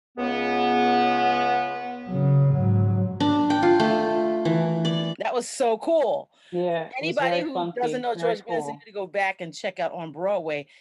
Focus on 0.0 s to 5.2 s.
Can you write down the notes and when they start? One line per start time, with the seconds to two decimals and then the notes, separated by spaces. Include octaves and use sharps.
0.18 C#2 B3
2.07 C#3 F#3
2.52 G#2 F#3
3.20 D4
3.50 G5
3.62 F4
3.80 A3
4.45 E3
4.85 D5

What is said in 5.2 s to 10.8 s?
That was so cool. Yeah. Anybody who funky, doesn't know George Benson cool. need to go back and check out on Broadway.